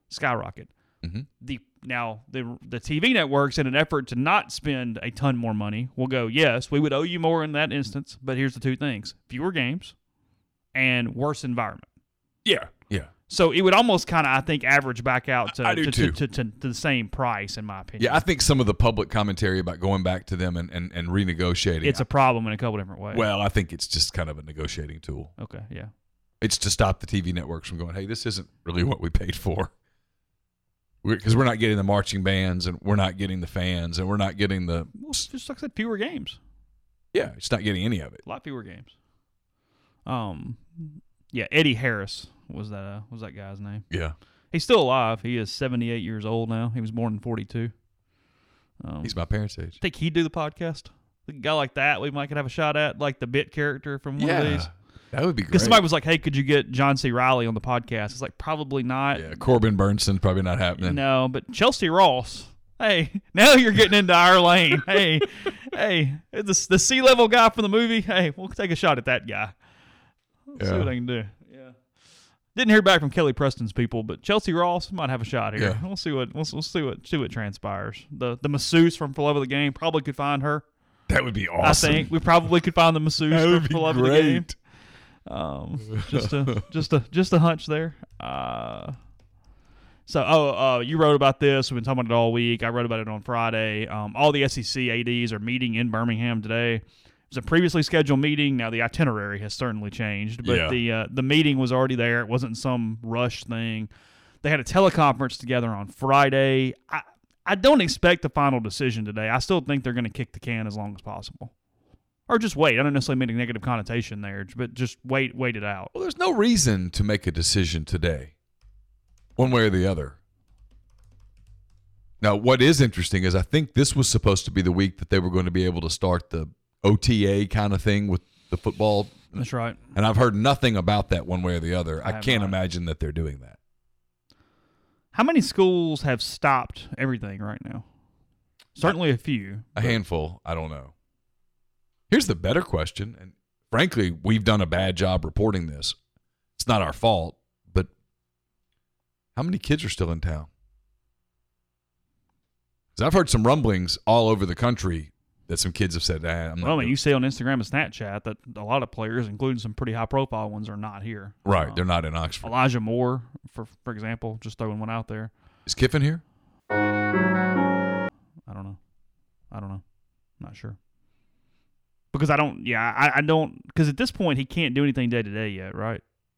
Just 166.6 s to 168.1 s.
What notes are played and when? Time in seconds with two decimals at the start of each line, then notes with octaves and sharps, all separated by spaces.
166.70 G#2 F#4
166.92 F#4
167.13 F#3 E4
167.34 F#4
167.55 C#4 A#4